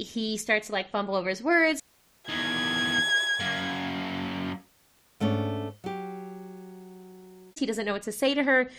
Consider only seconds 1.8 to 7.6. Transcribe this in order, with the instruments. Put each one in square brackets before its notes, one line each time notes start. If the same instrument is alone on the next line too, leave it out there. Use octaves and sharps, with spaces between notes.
[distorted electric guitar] E2 D#3 [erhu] G#6
[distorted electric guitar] F#2 A#3
[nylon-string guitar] G#2 A3 B3 C#4 D4
F#3 G4